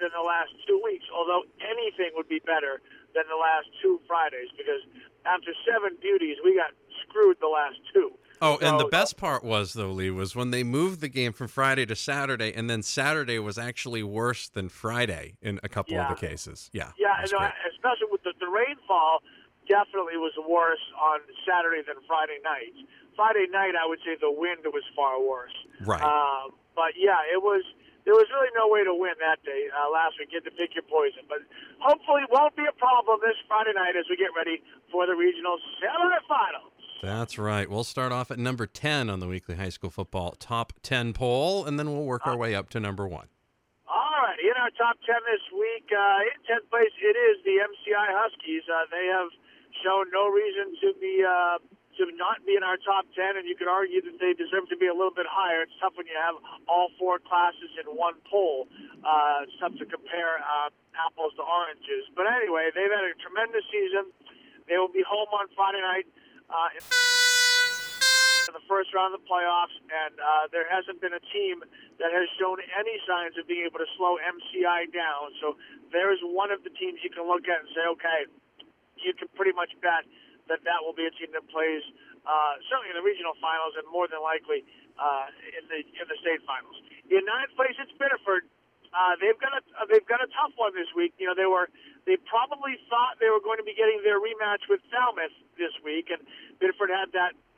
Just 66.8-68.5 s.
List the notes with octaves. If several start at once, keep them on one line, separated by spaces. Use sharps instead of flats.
B4
C5